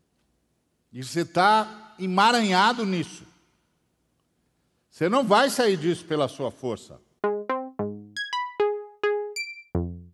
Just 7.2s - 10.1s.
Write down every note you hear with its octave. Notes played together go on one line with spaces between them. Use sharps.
G#3
C4
G#2
G#6
B5
G#4
G#4
D7
F2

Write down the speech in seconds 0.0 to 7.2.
E você está emaranhado nisso. Você não vai sair disso pela sua força.